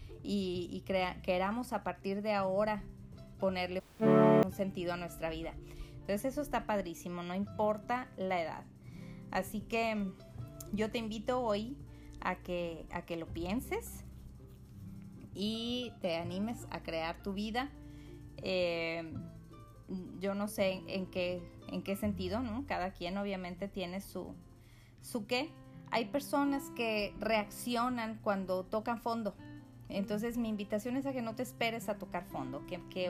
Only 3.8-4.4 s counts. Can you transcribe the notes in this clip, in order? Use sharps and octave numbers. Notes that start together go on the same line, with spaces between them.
D3 F#3 A3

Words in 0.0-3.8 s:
y, queramos a partir de ahora ponerle